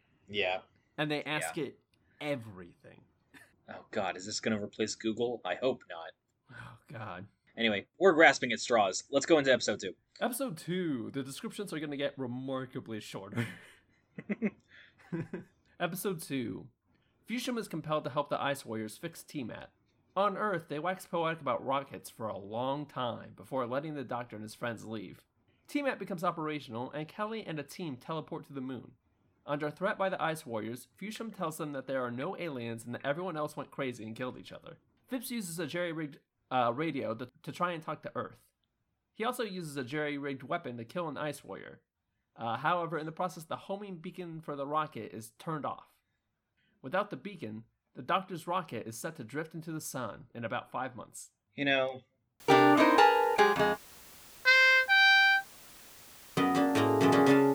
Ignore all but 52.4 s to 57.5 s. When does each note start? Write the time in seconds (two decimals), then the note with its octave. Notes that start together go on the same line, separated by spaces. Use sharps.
52.48 C3 D4 G4 A#4
52.77 C4 D#4 E4 A#4 C5
52.98 G#4 A#4 B4 G#5 A5
53.38 F#3 G#3 G4 G#4
53.56 F2 G#3
54.46 C5
54.89 G5
56.37 F#2 B3 A#4 D#5
56.55 F#2 A#3 D4
56.75 A2 G#3 A#3 A#5
57.01 F#2 B2 E3 G#3 A5
57.12 G#3 A#3 C#4 D4
57.26 C#3 C#4 D4 F5 G#5 A5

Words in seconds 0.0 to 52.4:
Yeah. And they ask it everything. Oh God, is this going to replace Google? I hope not. Oh god. Anyway, we're grasping at straws. Let's go into episode two. Episode two. The descriptions are gonna get remarkably shorter. Episode 2 Fewsham is compelled to help the Ice Warriors fix T-Mat. On Earth, they wax poetic about rockets for a long time before letting the Doctor and his friends leave. T-Mat becomes operational, and Kelly and a team teleport to the moon. Under threat by the Ice Warriors, Fewsham tells them that there are no aliens and that everyone else went crazy and killed each other. Phipps uses a jerry-rigged uh, radio to, to try and talk to Earth. He also uses a jerry-rigged weapon to kill an Ice Warrior. Uh, however, in the process, the homing beacon for the rocket is turned off. Without the beacon, the Doctor's rocket is set to drift into the sun in about five months. You know,